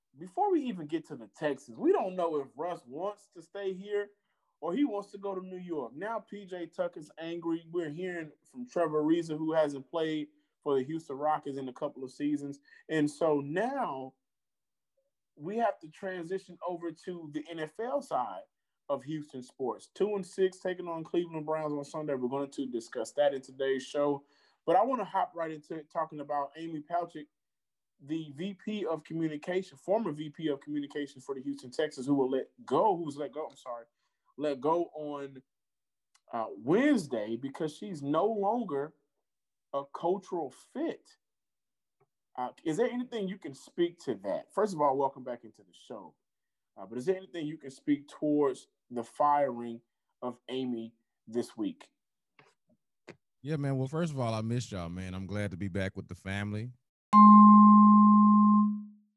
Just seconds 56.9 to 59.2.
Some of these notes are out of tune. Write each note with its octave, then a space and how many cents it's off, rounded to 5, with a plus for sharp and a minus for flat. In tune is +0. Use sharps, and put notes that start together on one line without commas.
G#3 +5 C6 +10